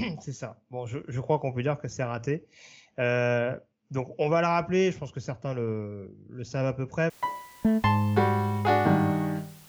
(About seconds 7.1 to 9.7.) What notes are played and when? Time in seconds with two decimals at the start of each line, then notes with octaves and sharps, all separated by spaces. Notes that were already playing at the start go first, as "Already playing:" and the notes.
7.23 B5
7.65 A3
7.84 G#2 A5 C6
8.16 G3 F#4
8.65 D4 F#4 G#4
8.85 G2 D#3